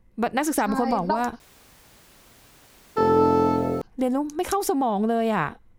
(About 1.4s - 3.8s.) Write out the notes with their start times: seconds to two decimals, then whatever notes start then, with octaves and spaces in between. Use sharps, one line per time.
2.97 F1 A4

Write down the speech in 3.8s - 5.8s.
เรียนแล้วไม่เข้าสมองเลยอะ